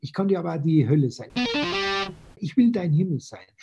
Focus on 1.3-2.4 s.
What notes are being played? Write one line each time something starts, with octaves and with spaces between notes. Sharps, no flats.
B3
A#4
D4
F3
G3